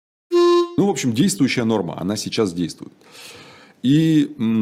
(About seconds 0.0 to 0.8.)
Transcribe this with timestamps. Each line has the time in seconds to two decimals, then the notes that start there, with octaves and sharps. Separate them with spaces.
0.32 F4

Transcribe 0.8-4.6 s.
Ну, в общем, действующая норма, она сейчас действует. И